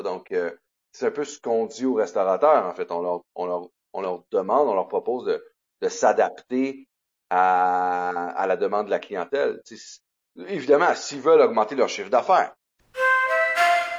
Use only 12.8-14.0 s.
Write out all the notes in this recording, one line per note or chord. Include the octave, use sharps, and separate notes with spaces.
C5
E5
F5